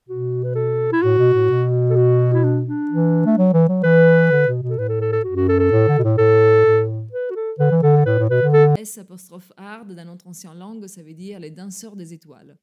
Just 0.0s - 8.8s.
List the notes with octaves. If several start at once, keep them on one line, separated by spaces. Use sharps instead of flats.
B2 F#4
B4
A4
E4
A2 F#4
B2
A2
B2
A4
F#4
E4
D4
D4
E3
A3
F#3
E3
F#3
E3 B4
D3
B2
B2
A4
A2 B4
A4
A4
A4
F#2 F#4
F#4
A4
A4
A2
D3
B2
A2
A2 A4
A2
B4
F#4
A4
D3 B4
E3
D3 A4
A4
A2 B4
A2
B2 B4
D3
A4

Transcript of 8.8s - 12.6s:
S apostrophe hard dans notre ancienne langue, ça veut dire les danseurs des étoiles.